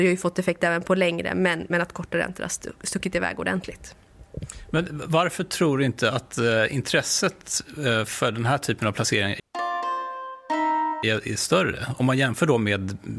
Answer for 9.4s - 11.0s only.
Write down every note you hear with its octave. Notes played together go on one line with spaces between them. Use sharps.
F4 D5
C5
D#4 E5 B5